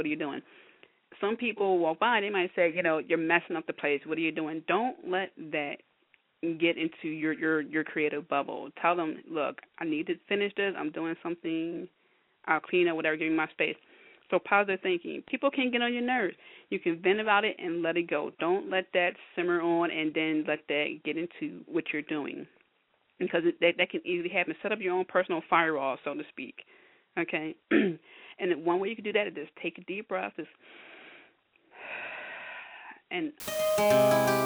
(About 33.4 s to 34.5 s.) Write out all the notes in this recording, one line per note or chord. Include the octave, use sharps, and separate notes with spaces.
D#5
C6
G#3
C3
E4
G4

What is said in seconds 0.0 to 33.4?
are you doing? Some people walk by, they might say, you know, you're messing up the place. What are you doing? Don't let that get into your your your creative bubble. Tell them, look, I need to finish this. I'm doing something. I'll clean up whatever. Give me my space. So positive thinking. People can get on your nerves. You can vent about it and let it go. Don't let that simmer on and then let that get into what you're doing, because that that can easily happen. Set up your own personal firewall, so to speak. Okay. and one way you can do that is just take a deep breath, just and